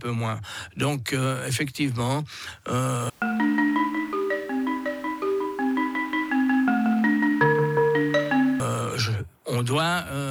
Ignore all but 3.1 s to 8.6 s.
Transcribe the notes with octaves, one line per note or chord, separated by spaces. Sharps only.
A3
D4
D4
D#4
D#4
G4
D5
C4
D#4
D5
D#4
G4
D#4
C4
D#4
D#4
D#4
C4
C4
A3
A3
D4
D4
D3
D3
D3
D4
D5
C4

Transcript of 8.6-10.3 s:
on doit